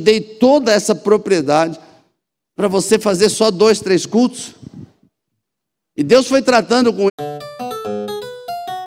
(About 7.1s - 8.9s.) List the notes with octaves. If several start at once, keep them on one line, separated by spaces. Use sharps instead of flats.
D3
D5
B3
A4
G#2
G#4
B4
F5
F#4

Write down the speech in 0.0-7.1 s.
dei toda essa propriedade para você fazer só dois, três cultos. E Deus foi tratando com